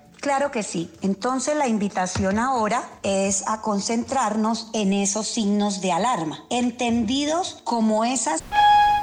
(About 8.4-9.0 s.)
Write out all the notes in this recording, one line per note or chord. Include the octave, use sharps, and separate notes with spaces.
G#5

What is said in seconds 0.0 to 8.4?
Claro que sí. Entonces la invitación ahora es a concentrarnos en esos signos de alarma, entendidos como esas